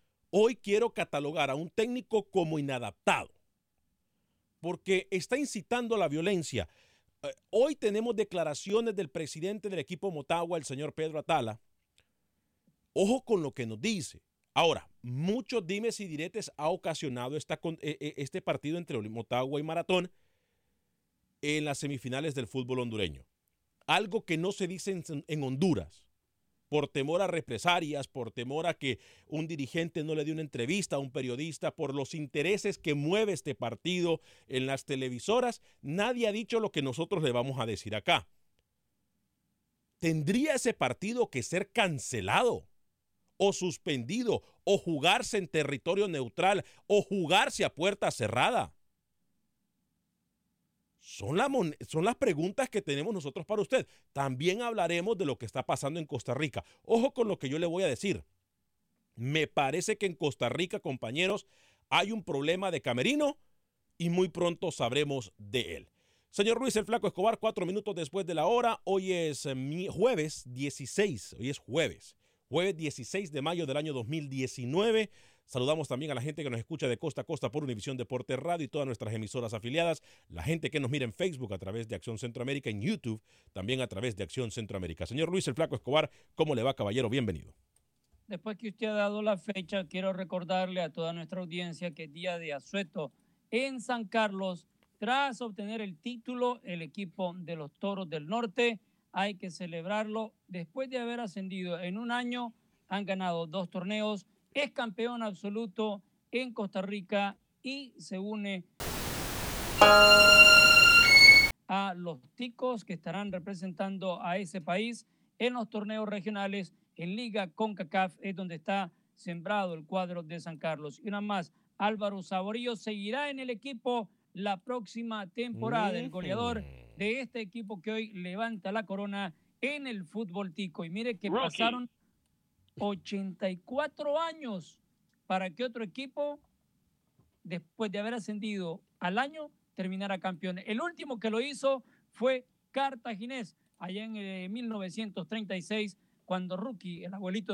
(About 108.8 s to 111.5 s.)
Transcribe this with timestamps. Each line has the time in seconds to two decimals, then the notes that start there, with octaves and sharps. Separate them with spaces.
109.81 G#3 F6
111.06 C#7